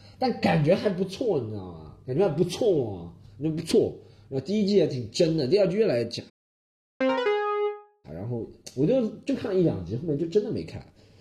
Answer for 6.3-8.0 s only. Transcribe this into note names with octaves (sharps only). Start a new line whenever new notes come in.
C4
A#4
B4
G#4